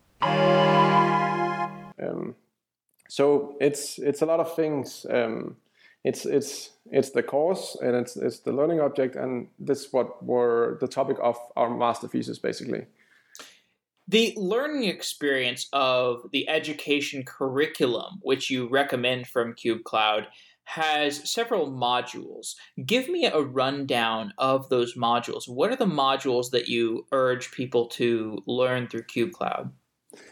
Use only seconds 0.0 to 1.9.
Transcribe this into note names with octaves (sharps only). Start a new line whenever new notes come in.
D#3 G3 F4 C#5 G#5 B5 C6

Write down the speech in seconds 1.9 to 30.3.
Um, so it's it's a lot of things. Um, it's it's it's the course and it's it's the learning object and this what were the topic of our master thesis basically. The learning experience of the education curriculum, which you recommend from KubeCloud, has several modules. Give me a rundown of those modules. What are the modules that you urge people to learn through KubeCloud?